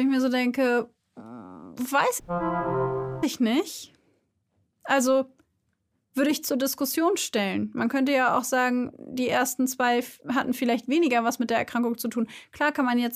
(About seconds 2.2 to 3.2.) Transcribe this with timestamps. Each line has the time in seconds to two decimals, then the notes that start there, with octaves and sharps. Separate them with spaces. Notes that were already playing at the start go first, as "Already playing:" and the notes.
2.29 F3
2.40 E4
2.51 F3
2.61 C3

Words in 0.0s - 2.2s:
ich mir so denke, äh, weiß